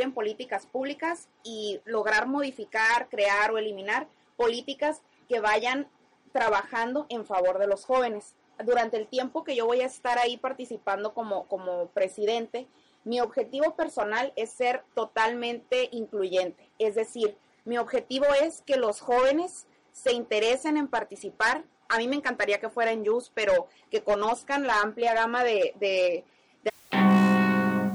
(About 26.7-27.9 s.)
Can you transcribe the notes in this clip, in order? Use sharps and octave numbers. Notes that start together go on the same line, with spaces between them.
G#2 C3 G3 F#4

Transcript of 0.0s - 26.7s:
en políticas públicas y lograr modificar, crear o eliminar políticas que vayan trabajando en favor de los jóvenes durante el tiempo que yo voy a estar ahí participando como, como presidente, mi objetivo personal es ser totalmente incluyente. Es decir, mi objetivo es que los jóvenes se interesen en participar. A mí me encantaría que fuera en JUS, pero que conozcan la amplia gama de, de, de,